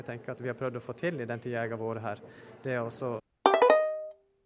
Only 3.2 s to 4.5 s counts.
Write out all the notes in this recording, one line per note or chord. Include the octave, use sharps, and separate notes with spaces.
G4
E5
B4
D#5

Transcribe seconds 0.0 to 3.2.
tenker at vi har prøvd å få til i den tida jeg har vært her. Det å